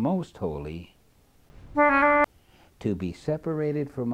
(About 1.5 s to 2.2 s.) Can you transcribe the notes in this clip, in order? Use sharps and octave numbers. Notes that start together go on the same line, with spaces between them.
D4
C#4
D4